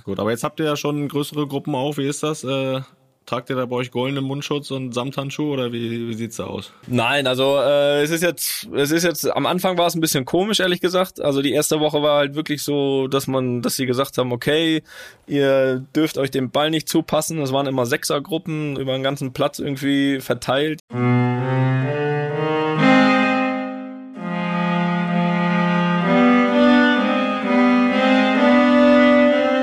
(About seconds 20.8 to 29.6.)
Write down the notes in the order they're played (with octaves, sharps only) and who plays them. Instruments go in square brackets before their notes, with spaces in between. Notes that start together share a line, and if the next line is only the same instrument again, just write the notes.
[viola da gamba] B2
C3
D3
D#3
G#3 C4
F3 G#3
F3 G#3
G3 B3
B3 D4
G#3 C4
G3 B3
G#3 C4
B3 D4
C4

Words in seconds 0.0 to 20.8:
Gut, aber jetzt habt ihr ja schon größere Gruppen auf. Wie ist das? Äh, Tragt ihr da bei euch goldenen Mundschutz und Samthandschuhe oder wie, wie sieht's da aus? Nein, also äh, es ist jetzt, es ist jetzt, am Anfang war es ein bisschen komisch, ehrlich gesagt. Also die erste Woche war halt wirklich so, dass man, dass sie gesagt haben, okay, ihr dürft euch den Ball nicht zupassen. Es waren immer Sechsergruppen über den ganzen Platz irgendwie verteilt.